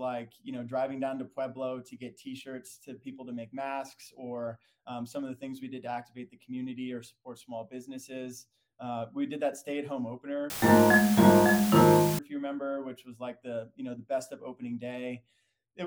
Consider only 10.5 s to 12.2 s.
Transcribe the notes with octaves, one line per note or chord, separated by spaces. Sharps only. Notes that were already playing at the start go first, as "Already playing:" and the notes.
G#2 F3 A3 A#3
G#3
G#2 F3 G3 A#3
G#3
G#2 D#3 F3 A#3